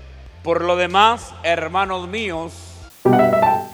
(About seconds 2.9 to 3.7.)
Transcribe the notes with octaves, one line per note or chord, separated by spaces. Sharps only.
B2 G3 G4
F#5
E5
E5
A5
G5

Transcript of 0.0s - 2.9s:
por lo demás, hermanos míos,